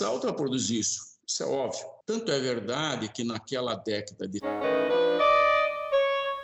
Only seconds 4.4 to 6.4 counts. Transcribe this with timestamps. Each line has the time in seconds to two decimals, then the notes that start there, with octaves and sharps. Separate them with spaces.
4.42 G#2 C#4
4.61 A2 D#3 E3 C#4 B4 D#5
4.89 F3 D4 B4
5.19 D5 D#5
5.92 C#5